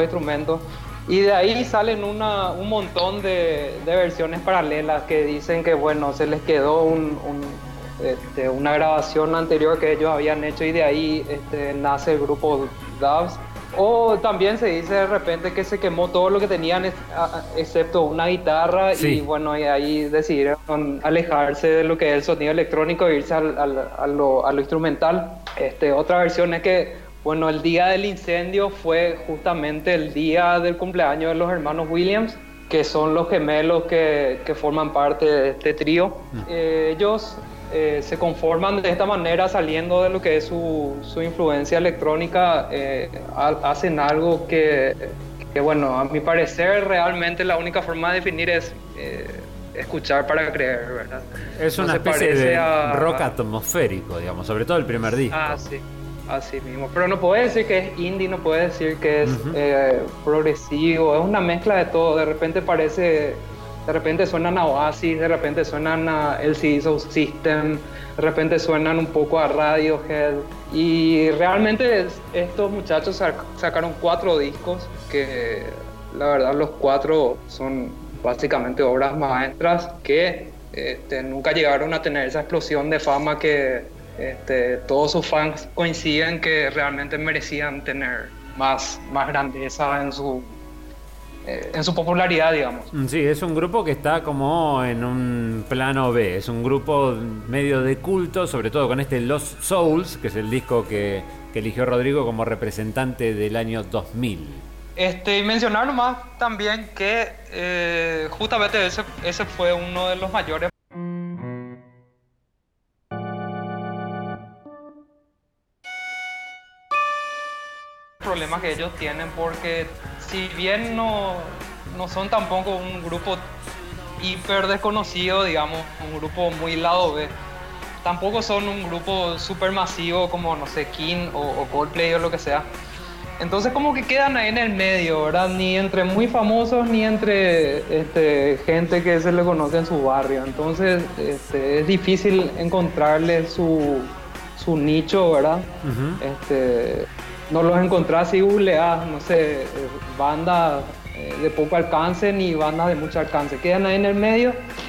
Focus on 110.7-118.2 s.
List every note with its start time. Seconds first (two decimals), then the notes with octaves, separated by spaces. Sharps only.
110.91 F3
111.38 B2
113.11 A2 F3 G#3 D5 F#5
114.66 D4
115.85 F#5
116.91 D5 D6 D#7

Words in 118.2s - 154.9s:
problemas que ellos tienen porque si bien no, no son tampoco un grupo hiper desconocido, digamos, un grupo muy lado B, tampoco son un grupo super masivo como, no sé, King o, o Coldplay o lo que sea. Entonces como que quedan ahí en el medio, ¿verdad? Ni entre muy famosos ni entre este, gente que se le conoce en su barrio. Entonces este, es difícil encontrarle su, su nicho, ¿verdad? este, no los encontrás si googleás, no sé, eh, bandas eh, de poco alcance ni bandas de mucho alcance. Quedan ahí en el medio.